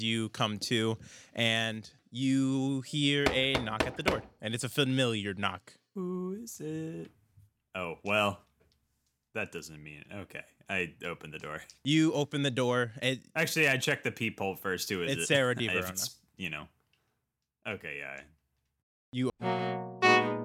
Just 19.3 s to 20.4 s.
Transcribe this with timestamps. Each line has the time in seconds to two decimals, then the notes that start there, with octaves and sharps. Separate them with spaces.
19.40 B2 F#3 A#3
20.02 A#2 G#3 B3 D#4 F#4